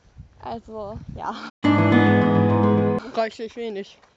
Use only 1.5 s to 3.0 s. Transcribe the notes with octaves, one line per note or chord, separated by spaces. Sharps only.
G#2 D4
E3
G#2 B3
G#3
G#2
E3
G#2
G#3
G#3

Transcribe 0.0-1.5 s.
Also ja,